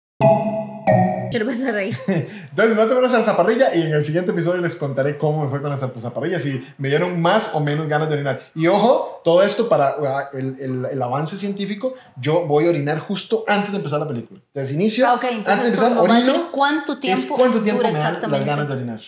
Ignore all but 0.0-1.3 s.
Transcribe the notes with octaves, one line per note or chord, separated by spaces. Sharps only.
C#3 G#3 E5 G#5
B2 F#3 D#5 F#5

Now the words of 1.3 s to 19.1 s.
Cerveza de raíz. Entonces me voy a tomar una salsa parrilla y en el siguiente episodio les contaré cómo me fue con la salsa parrilla, si me dieron más o menos ganas de orinar. Y ojo, todo esto para uh, el, el- el avance científico, yo voy a orinar justo antes de empezar la película. Entonces inicio, Ah, ok, antes de entonces empezar, orino, cuánto tiempo, es cuánto tiempo dura me dan las exactamente. ganas de orinar.